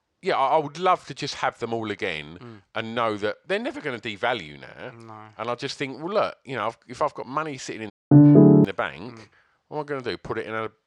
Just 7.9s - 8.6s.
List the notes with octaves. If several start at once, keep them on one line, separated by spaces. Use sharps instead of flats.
D3
F#3 A3 E4 G#4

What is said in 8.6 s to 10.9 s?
the bank, Mm. what am I going to do? Put it in a